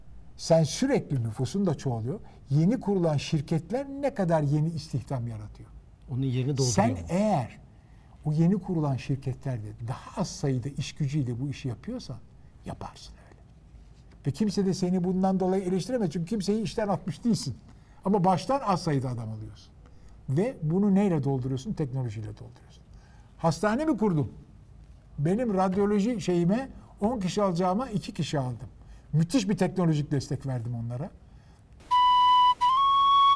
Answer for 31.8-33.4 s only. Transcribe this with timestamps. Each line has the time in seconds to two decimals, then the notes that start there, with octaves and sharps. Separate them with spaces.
31.91 B5
32.61 B5
32.69 C6
32.77 C#6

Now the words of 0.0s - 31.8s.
sen sürekli nüfusun da çoğalıyor. Yeni kurulan şirketler ne kadar yeni istihdam yaratıyor? onun yerini dolduruyor. Sen mu? eğer o yeni kurulan şirketlerde daha az sayıda iş gücüyle bu işi yapıyorsan yaparsın öyle. Ve kimse de seni bundan dolayı eleştiremez. Çünkü kimseyi işten atmış değilsin. Ama baştan az sayıda adam alıyorsun. Ve bunu neyle dolduruyorsun? Teknolojiyle dolduruyorsun. Hastane mi kurdum? Benim radyoloji şeyime 10 kişi alacağıma 2 kişi aldım. Müthiş bir teknolojik destek verdim onlara.